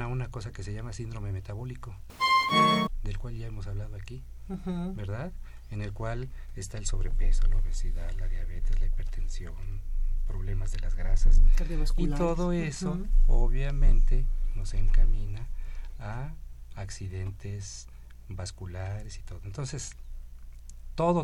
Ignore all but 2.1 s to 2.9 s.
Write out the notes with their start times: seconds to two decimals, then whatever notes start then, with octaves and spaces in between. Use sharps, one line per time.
2.21 C6
2.51 D#3 F#3 A3 C#6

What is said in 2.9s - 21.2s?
del cual ya hemos hablado aquí, uh -huh. ¿verdad? En el cual está el sobrepeso, la obesidad, la diabetes, la hipertensión, problemas de las grasas. Y todo eso, uh -huh. obviamente, nos encamina a accidentes vasculares y todo. Entonces, todo,